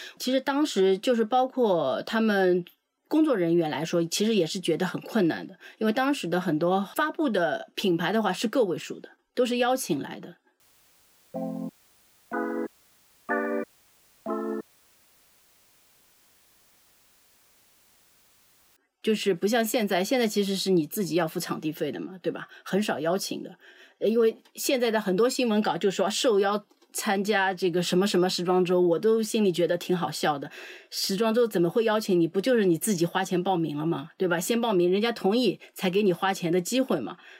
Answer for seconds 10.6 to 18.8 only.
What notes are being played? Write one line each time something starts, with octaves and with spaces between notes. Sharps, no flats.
F3 A3 C4
A#3 C#4 E4 G#4 B4
A#3 D4 G4 B4 D5
A3 C#4 F4 A4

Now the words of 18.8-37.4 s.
就是不像现在，现在其实是你自己要付场地费的嘛，对吧？很少邀请的，因为现在的很多新闻稿就说受邀参加这个什么什么时装周，我都心里觉得挺好笑的。时装周怎么会邀请你？不就是你自己花钱报名了吗？对吧？先报名，人家同意才给你花钱的机会嘛，